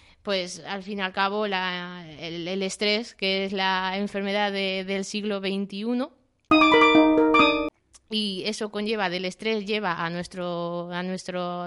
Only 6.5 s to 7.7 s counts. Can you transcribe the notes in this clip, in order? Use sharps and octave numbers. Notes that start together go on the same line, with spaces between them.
D#4 D#6
D6
A#4 B5
D6
D#4
A#4
D6
D4 D#6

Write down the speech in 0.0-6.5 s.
pues al fin y al cabo el estrés, que es la enfermedad de- del siglo XXI,